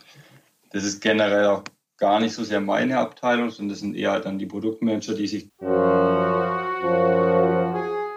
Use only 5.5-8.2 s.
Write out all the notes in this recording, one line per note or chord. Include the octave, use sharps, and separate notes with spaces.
F#2 F3 F#4
F#2 F3
F#4
G#4